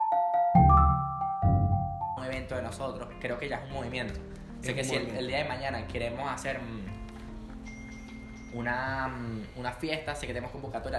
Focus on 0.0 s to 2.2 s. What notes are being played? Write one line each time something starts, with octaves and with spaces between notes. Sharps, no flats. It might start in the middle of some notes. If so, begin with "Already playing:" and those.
Already playing: A5 A#5
F5
F5
D2 C#3 F3 G5
D6
E6
G5
G1 F2 C#3 F5
G5
A5